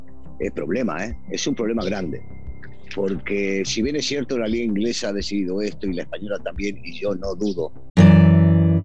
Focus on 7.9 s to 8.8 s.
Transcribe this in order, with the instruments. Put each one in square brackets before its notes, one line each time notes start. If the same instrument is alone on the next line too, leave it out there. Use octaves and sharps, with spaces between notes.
[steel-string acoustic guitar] F#2 E3 D5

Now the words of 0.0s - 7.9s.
es problema, ¿eh? es un problema grande. Porque si bien es cierto, la liga inglesa ha decidido esto y la española también, y yo no dudo